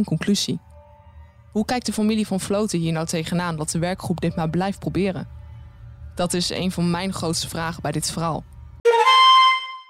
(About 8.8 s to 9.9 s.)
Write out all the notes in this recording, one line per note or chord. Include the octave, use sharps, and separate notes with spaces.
A#4
A#5
A5
C6